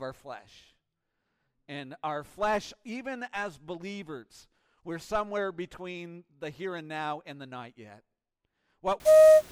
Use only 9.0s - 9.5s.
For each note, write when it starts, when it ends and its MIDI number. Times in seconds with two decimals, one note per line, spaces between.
9.06 9.37 75